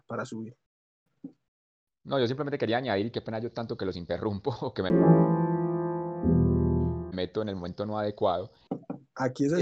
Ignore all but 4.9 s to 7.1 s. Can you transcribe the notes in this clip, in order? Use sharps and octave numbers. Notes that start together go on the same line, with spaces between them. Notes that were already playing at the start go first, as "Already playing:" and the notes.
Already playing: F3 F#3 A3 C#4 E4 G4
E3
E2 B2 G3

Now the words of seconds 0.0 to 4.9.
para subir. No, yo simplemente quería añadir, qué pena yo tanto que los interrumpo o que me